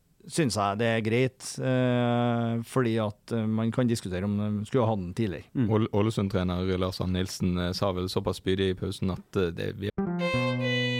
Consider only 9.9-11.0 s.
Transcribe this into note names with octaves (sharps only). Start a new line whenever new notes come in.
G3
F3
C5
B2
B4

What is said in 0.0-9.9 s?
syns jeg det er greit, eh, fordi at eh, man kan diskutere om de skulle ha hatt den tidligere. Mm. Ålesund-trener Lars Arne Nilsen eh, sa vel såpass spydig i pausen at eh, det, vi